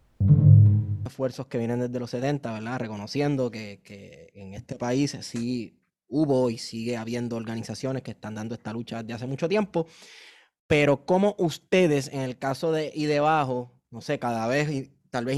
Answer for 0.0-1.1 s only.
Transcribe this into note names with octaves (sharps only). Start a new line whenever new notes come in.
G2
D3
G#2